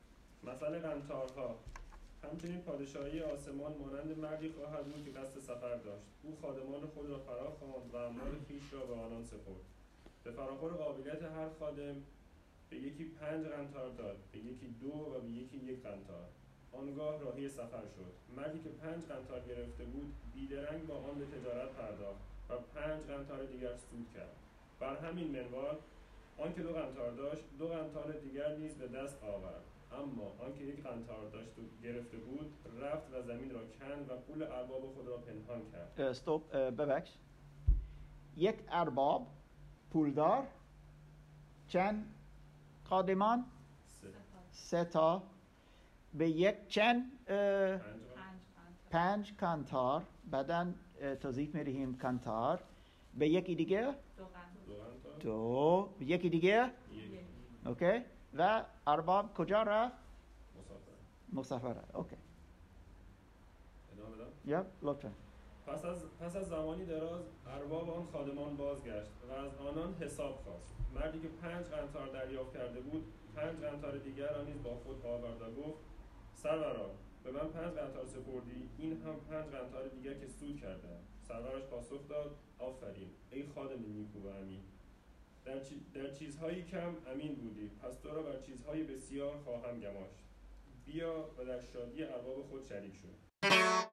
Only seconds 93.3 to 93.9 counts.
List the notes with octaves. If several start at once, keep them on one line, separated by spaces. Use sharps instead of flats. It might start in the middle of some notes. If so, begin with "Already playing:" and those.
G3
F#3 A3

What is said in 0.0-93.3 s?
مثل قنطارها همچنین پادشاهی آسمان مانند مردی خواهد بود که قصد سفر داشت. او خادمان خود را فرا خواند و اموال خویش را به آنان سپرد. به فراخور قابلیت هر خادم به یکی پنج قنطار داد به یکی دو و به یکی یک قنطار آنگاه راهی سفر شد. مردی که پنج قنطار گرفته بود بیدرنگ با آن به تجارت پرداخت و پنج قنطار دیگر سود کرد. بر همین منوال آنکه دو قنطار داشت دو قنطار دیگر نیز به دست آورد. اما آنکه یک قنطار داشت و گرفته بود رفت و زمین را کند و پول ارباب خود را پنهان کرد. استوب ببخش. یک ارباب پولدار چند؟ خادمان سه. تا. به یک چند؟ پنج قنطار بعدا توضیح می‌دهیم قنطار به یکی دیگه؟ دو. به یکی دیگه؟ یک. okay. و ارباب کجا رفت؟ مسافر. okay. yep لطفا. پس از, پس از زمانی دراز ارباب آن خادمان بازگشت و از آنان حساب خواست. مردی که پنج قنطار دریافت کرده بود پنج قنطار دیگر را نیز با خود آورد و گفت سرورا به من پنج قنطار سپردی این هم پنج قنطار دیگر که سود کرده سرورش پاسخ داد آفرین ای خادم نیکو و امین. در, چی- در چیزهایی کم امین بودی پس تو را بر چیزهای بسیار خواهم گماشت. بیا و در شادی ارباب خود شریک شد